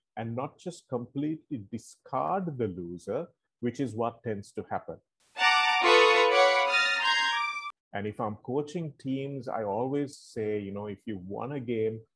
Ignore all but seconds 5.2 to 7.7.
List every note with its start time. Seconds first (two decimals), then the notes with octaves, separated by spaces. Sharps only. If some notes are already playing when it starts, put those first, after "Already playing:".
5.39 F#5 A5 A#5 D6
5.83 F4 A4 B4 C#6 D#6 C#7
6.30 C#5 F5 F#5 B5 D6 C#7
6.68 D#6 F6 A6 A#6
7.02 A#5 C6 G6 G#6
7.33 D6